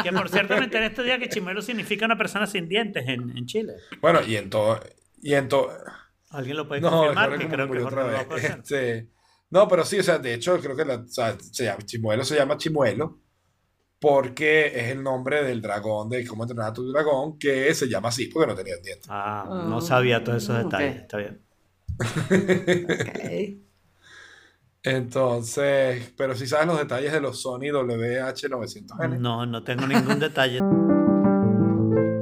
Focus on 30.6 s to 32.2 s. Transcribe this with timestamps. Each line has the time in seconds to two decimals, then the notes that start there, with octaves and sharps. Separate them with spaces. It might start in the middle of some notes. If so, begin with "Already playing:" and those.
Already playing: G3
30.71 E3
30.89 D4
31.07 G3
31.24 G3
31.42 A2
31.59 E3
31.78 A2
31.91 A4
31.95 A2 C5